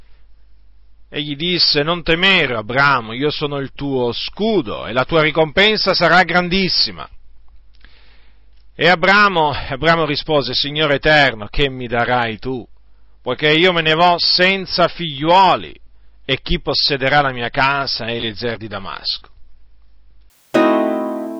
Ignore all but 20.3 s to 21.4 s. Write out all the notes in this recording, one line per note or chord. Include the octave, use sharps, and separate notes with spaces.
A3 C4 D#4 E4 F#4 D#5